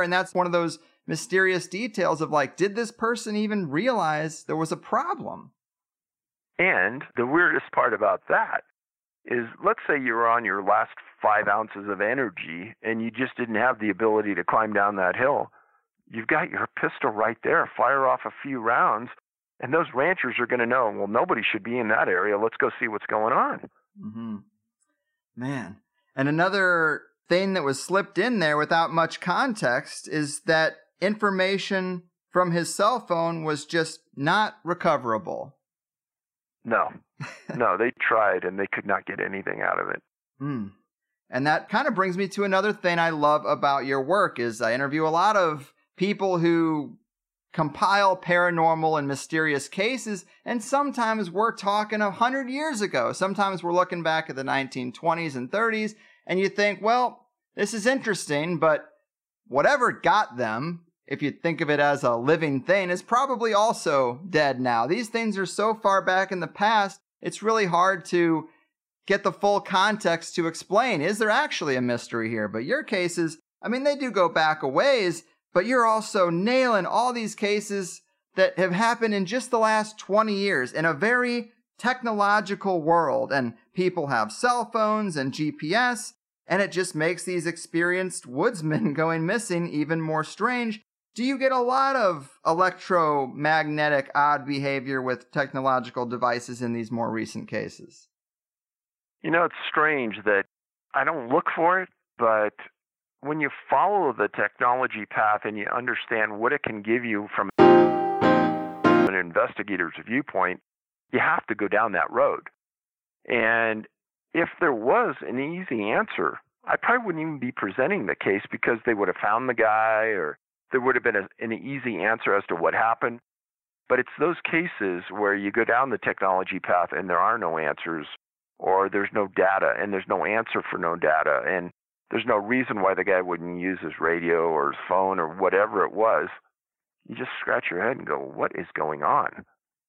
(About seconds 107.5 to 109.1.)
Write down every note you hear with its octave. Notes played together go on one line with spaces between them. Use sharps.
A#2 F3 C4 D#4 G4
A#2 F3 C4 D#4
A#2 F3 C4 D#4 F4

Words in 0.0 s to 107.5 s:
And that's one of those mysterious details of like, did this person even realize there was a problem? And the weirdest part about that is let's say you were on your last five ounces of energy and you just didn't have the ability to climb down that hill. You've got your pistol right there. Fire off a few rounds, and those ranchers are going to know, well, nobody should be in that area. Let's go see what's going on. Mm-hmm. Man. And another thing that was slipped in there without much context is that information from his cell phone was just not recoverable. No, no, they tried and they could not get anything out of it. Hmm. And that kind of brings me to another thing I love about your work is I interview a lot of people who compile paranormal and mysterious cases. And sometimes we're talking a hundred years ago. Sometimes we're looking back at the 1920s and 30s and you think, well, this is interesting, but whatever got them, if you think of it as a living thing, is probably also dead now. These things are so far back in the past, it's really hard to get the full context to explain, is there actually a mystery here? But your cases, I mean, they do go back a ways, but you're also nailing all these cases that have happened in just the last 20 years in a very technological world. And people have cell phones and GPS, and it just makes these experienced woodsmen going missing even more strange. Do you get a lot of electromagnetic odd behavior with technological devices in these more recent cases? You know, it's strange that I don't look for it, but when you follow the technology path and you understand what it can give you from